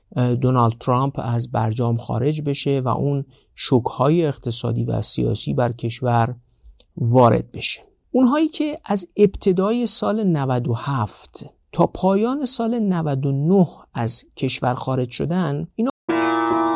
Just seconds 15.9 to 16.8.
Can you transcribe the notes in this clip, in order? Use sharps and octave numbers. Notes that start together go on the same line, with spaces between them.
A#2 E4
E4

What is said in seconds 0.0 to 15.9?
دونالد ترامپ از برجام خارج بشه و اون شکهای اقتصادی و سیاسی بر کشور وارد بشه. اونهایی که از ابتدای سال 97 تا پایان سال 99 از کشور خارج شدن اینا